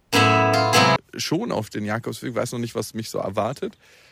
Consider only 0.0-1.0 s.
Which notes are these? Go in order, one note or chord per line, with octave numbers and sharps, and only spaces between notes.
F#2 A2 B3 E4 E5
F4
C3 F#3 G#3 B3 E4 G#4